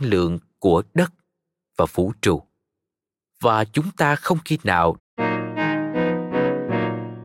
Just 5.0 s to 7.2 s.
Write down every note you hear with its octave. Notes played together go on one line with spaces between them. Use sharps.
A#2 F#3 A#3 D#4
D#3 G#3 D#4
F3 B3 D#4
C#3 F#3 B3 D#4
A#2 F#3 A#3 D#4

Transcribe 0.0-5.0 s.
lượng của đất và vũ trụ. Và chúng ta không khi nào